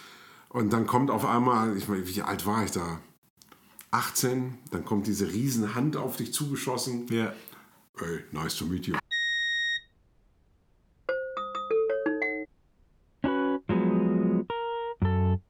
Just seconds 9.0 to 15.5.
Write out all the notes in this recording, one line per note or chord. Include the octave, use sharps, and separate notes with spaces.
A#6
C5
D#6
D#6
A4
C#5
D#4
F#5
C#4 D4 F#4 B4
F3 F#3 G#3 B3
A#4
F#2 A4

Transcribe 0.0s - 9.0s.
und dann kommt auf einmal, ich meine, wie alt war ich da? 18, dann kommt diese riesen Hand auf dich zugeschossen. Ja. Hey, nice to meet you.